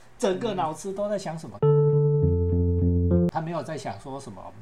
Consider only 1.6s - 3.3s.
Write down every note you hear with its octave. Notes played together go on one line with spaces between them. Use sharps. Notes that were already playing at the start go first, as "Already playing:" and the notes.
D3 A4
D3
F2
F2
F2
F3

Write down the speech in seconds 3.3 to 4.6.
他没有在想说什么